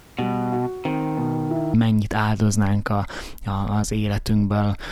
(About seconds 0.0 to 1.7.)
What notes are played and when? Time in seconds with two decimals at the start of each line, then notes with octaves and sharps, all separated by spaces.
0.19 B2 G3
0.52 F#4
0.85 D#3 C4
1.17 B2
1.50 E4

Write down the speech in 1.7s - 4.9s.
mennyit áldoznánk a, a, az életünkből